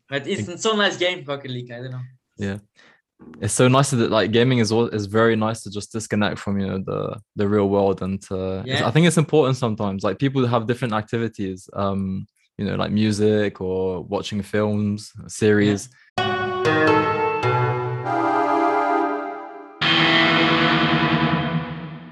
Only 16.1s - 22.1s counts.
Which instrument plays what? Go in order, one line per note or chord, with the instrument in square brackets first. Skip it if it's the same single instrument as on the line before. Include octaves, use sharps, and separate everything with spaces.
[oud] F#4
D#3
A4
B2
[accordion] D4 E4 G4 G#4 F5 G5
[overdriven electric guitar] D#2 E3